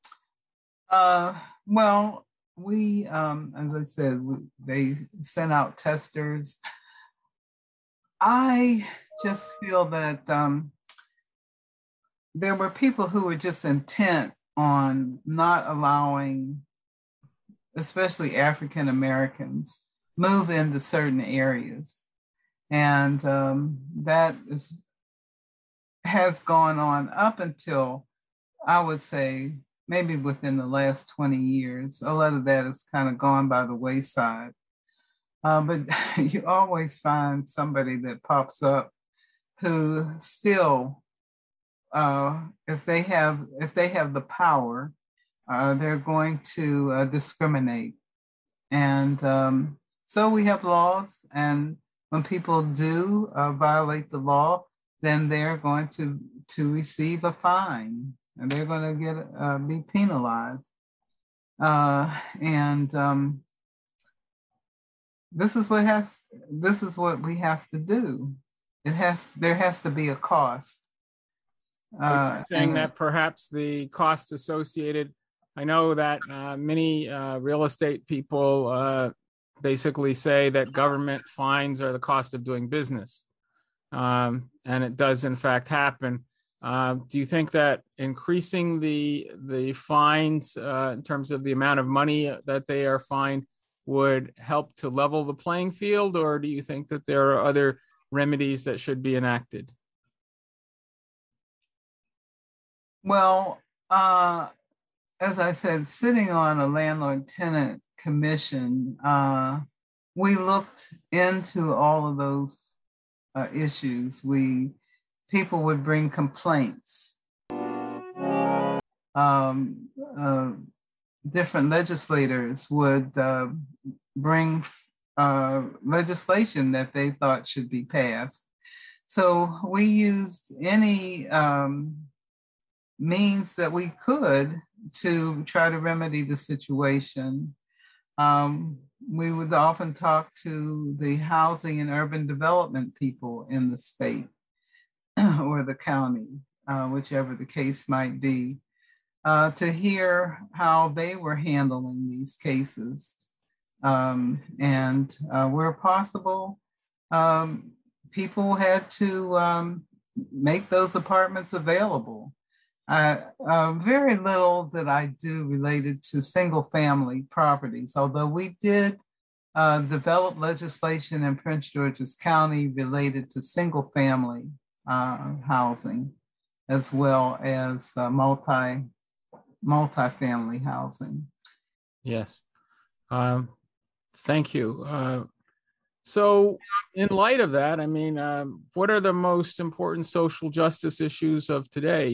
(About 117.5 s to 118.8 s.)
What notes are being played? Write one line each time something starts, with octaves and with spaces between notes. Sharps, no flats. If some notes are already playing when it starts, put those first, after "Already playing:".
Already playing: A#2 G3 B3 D4 F4
F#4
C#3 F3 G#3 C#4 F#4
G4
A#4
B4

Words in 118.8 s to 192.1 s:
Um, uh, different legislators would uh, bring uh, legislation that they thought should be passed. So we used any um, means that we could to try to remedy the situation. Um, we would often talk to the housing and urban development people in the state or the county, uh, whichever the case might be, uh, to hear how they were handling these cases. Um, and uh, where possible, um, people had to um, make those apartments available. Uh, very little that I do related to single family properties, although we did uh, develop legislation in Prince George's County related to single family uh, housing as well as uh, multi multi-family housing. Yes. Um, thank you. Uh, so, in light of that, I mean, um, what are the most important social justice issues of today?